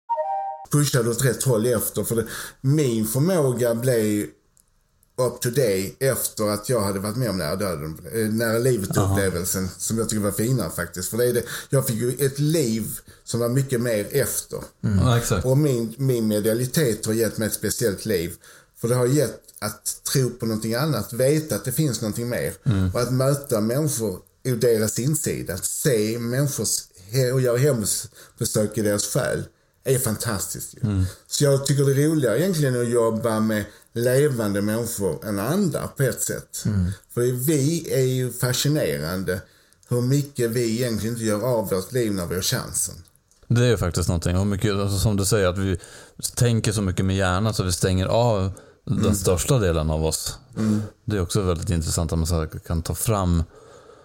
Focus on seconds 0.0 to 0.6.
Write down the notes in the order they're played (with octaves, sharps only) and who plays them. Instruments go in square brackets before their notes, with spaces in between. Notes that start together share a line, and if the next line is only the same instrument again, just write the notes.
[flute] A#5
D#5
G5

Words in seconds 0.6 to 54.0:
pushad åt rätt håll efter. För det, min förmåga blev up to day efter att jag hade varit med om nära döden. eh, Nära livet-upplevelsen som jag tycker var finare faktiskt. För det är det, jag fick ju ett liv som var mycket mer efter. Ja, exakt. Och min, min medialitet har gett mig ett speciellt liv. För det har gett att tro på någonting annat, veta att det finns någonting mer. Och att möta människor ur deras insida, att se människors, och göra hembesök i deras själ, är fantastiskt ju. Så jag tycker det är roligare egentligen att jobba med levande människor än andra på ett sätt. För vi är ju fascinerande hur mycket vi egentligen inte gör av vårt liv när vi har chansen. Det är ju faktiskt någonting. Och mycket, alltså, som du säger, att vi tänker så mycket med hjärnan så vi stänger av den största delen av oss. Det är också väldigt intressant att man kan ta fram